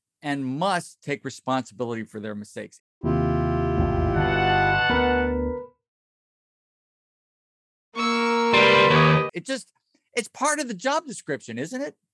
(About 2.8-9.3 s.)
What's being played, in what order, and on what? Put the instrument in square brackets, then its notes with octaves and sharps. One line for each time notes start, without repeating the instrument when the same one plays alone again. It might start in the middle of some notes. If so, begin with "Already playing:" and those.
[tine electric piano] D#2 C3 [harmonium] E4 F4 G4
[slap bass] A1 E2 G#2
[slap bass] G1 [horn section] B2 F#5 A5
[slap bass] D2 B3 [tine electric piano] A#4 B4 B5
[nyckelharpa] A#3 A#4 [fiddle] C#6 E6
[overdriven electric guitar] C#2 G3 [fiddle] B4 [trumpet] C6
[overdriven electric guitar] D#2 [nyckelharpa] G4 D#5 [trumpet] C#5